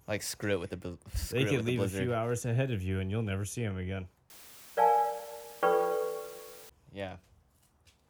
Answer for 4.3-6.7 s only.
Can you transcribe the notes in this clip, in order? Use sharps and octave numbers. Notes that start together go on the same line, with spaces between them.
A#4 D5 F5 G#5 A5
F4 A4 B4 D5 G5 C#6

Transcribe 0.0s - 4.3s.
Like screw it with the bl- screw They it could with the leave a blizzard. few hours ahead of you, and you'll never see them again.